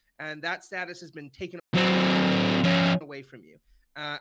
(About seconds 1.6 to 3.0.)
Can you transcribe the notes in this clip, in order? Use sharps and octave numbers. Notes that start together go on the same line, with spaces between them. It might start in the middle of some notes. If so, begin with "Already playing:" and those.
F#3 C4
F3 C#4